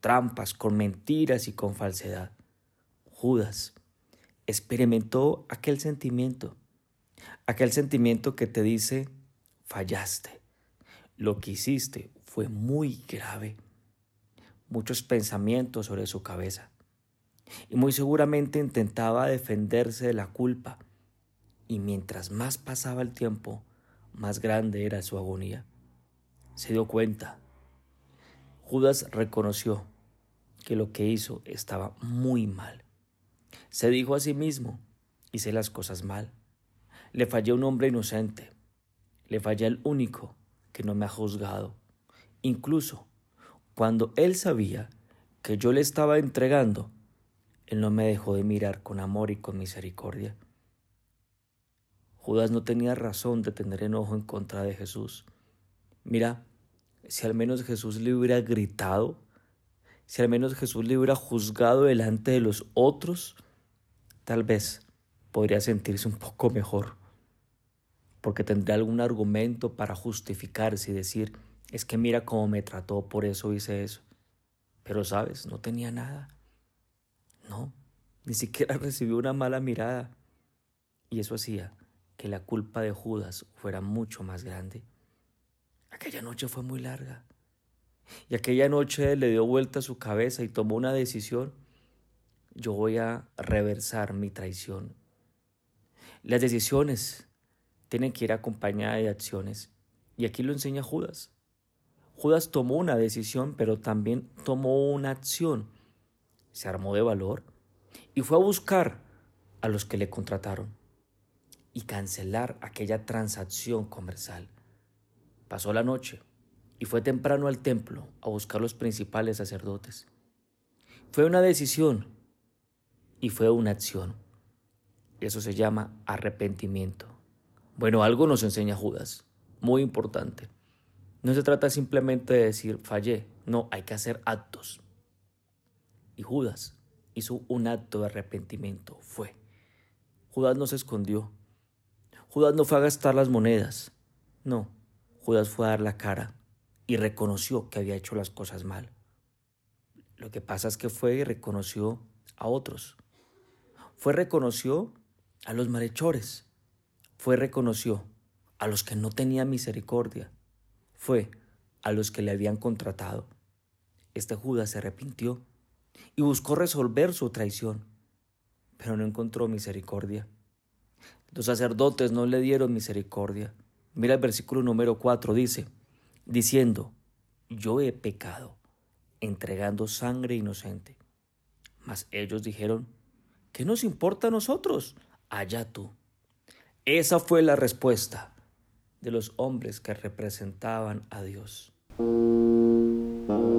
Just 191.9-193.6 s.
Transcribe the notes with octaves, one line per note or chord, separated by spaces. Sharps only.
A#2
G#2
A#2